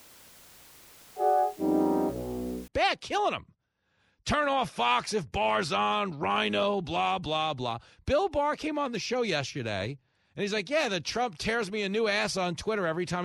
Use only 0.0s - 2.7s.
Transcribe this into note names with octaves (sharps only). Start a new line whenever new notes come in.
F#4 G#4 D5 F#5
F2 G3 B3 C#4 D#4
B1